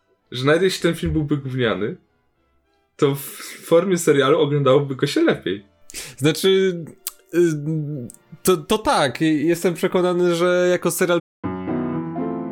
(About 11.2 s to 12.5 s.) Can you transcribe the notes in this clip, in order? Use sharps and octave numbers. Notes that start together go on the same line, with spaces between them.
F#2
D#3 F#3 B3 E4
E3
A3 C4 F4